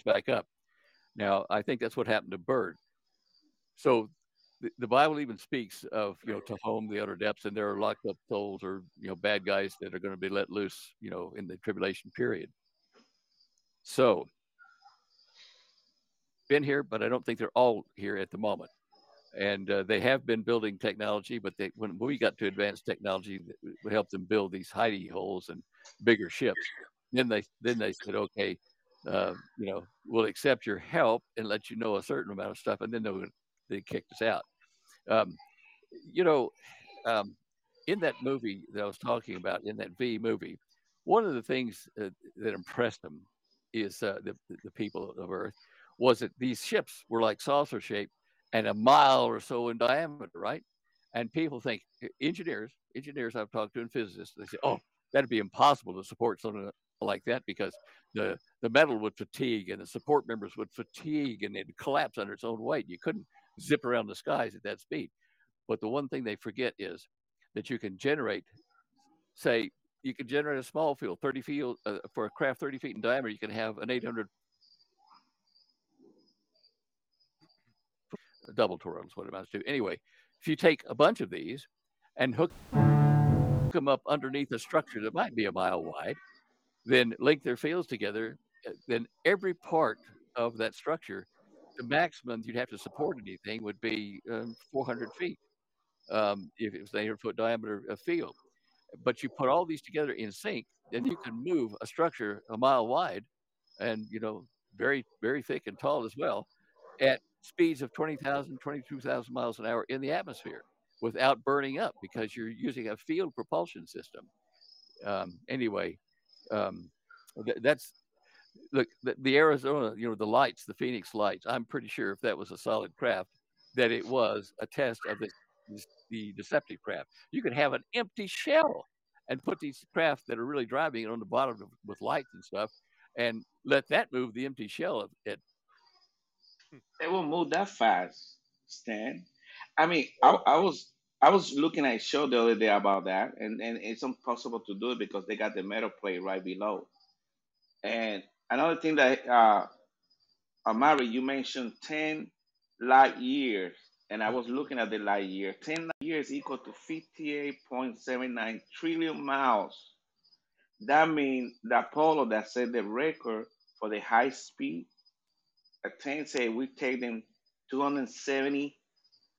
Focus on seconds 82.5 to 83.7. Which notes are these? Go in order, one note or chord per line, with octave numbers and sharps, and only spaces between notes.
A2 D3
F#1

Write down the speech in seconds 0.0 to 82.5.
back up. Now, I think that's what happened to Byrd. So the, the Bible even speaks of, you know, to home the outer depths, and there are locked up souls or, you know, bad guys that are going to be let loose, you know, in the tribulation period. So, been here, but I don't think they're all here at the moment and uh, they have been building technology. But they, when we got to advanced technology, we helped them build these hidey holes and bigger ships. Then they then they said, okay, uh, you know, we'll accept your help and let you know a certain amount of stuff, and then they, they kicked us out. Um, you know, um, in that movie that I was talking about, in that V movie, one of the things uh, that impressed them is uh, the, the people of Earth was that these ships were like saucer shaped and a mile or so in diameter, right? And people think engineers, engineers I've talked to and physicists, they say, oh, that'd be impossible to support something like that because the the metal would fatigue and the support members would fatigue and it'd collapse under its own weight. You couldn't zip around the skies at that speed. But the one thing they forget is that you can generate, say, you can generate a small field, 30 feet uh, for a craft 30 feet in diameter. You can have an 800 double is what it amounts to. Anyway, if you take a bunch of these and hook